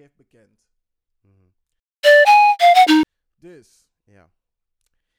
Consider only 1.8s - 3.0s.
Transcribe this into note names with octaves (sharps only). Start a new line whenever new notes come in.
D5
G#5
F5
F#5
D#4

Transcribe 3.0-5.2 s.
Dus, Ja.